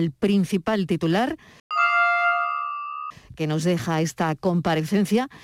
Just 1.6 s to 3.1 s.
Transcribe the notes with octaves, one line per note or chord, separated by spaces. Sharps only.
D#6
F5 D6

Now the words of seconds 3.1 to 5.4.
que nos deja esta comparecencia